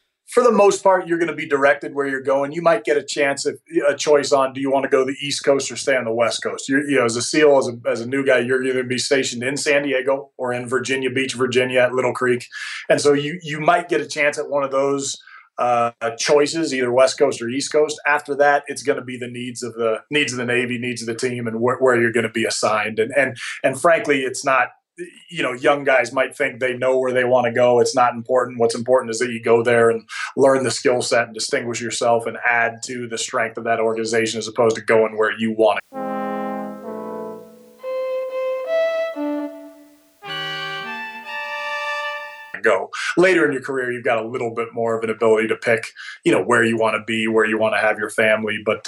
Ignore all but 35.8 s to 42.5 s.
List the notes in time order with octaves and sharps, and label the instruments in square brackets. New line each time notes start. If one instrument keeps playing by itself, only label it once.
[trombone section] E2 G#3 C4
A#1 A3 B4
[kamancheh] C5
C5
E5
D4
[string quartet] D#3 C#5 F#6 [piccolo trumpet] G4
[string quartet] A#3 A5
[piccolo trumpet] D5 [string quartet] A5 A#5